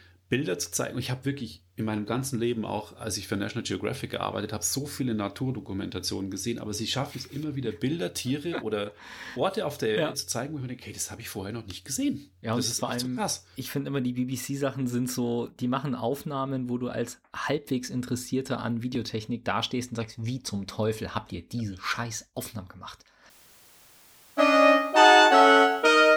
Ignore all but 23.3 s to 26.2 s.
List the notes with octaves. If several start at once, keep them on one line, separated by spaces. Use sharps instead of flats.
C#4 D4 D#5
D#4 F#4 G#4 D#5 F#5 A5
C#4 A4 E5 F#5
D#4 A#4 D#5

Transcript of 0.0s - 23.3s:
Bilder zu zeigen. Ich habe wirklich in meinem ganzen Leben, auch als ich für National Geographic gearbeitet habe, so viele Naturdokumentationen gesehen, aber sie schaffen es immer wieder, Bilder, Tiere oder Orte auf der Erde ja. zu zeigen, wo ich mir denke, hey, das habe ich vorher noch nicht gesehen. Ja, das ist vor allem, so krass. Ich finde immer, die BBC-Sachen sind so, die machen Aufnahmen, wo du als halbwegs Interessierter an Videotechnik dastehst und sagst, wie zum Teufel habt ihr diese scheiß Aufnahmen gemacht?